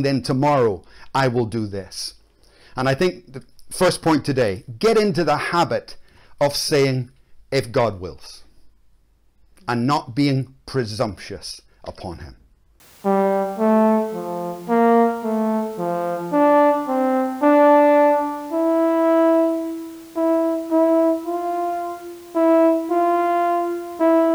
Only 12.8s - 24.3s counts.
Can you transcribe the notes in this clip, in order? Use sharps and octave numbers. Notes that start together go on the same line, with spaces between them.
G3
A3
F3
A#3
A3
F3
D4
C4
D4
E4
E4
E4
F4
E4
F4
E4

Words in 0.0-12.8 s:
then tomorrow I will do this. And I think the first point today get into the habit of saying, if God wills, and not being presumptuous upon Him.